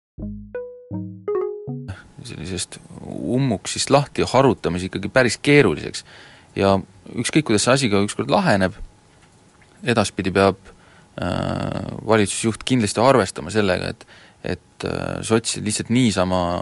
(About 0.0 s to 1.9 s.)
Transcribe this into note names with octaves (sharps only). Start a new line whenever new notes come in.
G#1 G#2 G#3
B4
G#2 F#3 D#4
G#4
F#4
G#4
C#3 B3